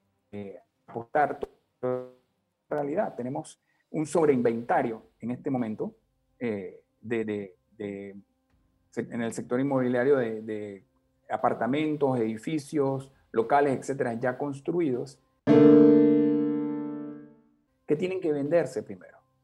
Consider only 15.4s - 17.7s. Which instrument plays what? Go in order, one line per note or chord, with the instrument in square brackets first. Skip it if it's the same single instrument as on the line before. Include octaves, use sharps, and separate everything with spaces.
[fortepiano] D3 A3 A#3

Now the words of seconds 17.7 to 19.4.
que tienen que venderse primero.